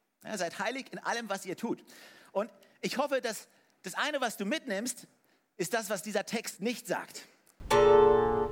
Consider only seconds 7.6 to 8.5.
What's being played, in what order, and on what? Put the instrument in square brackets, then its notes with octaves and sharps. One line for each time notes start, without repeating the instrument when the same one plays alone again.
[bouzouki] A#2 D3 A4 [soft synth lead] G#4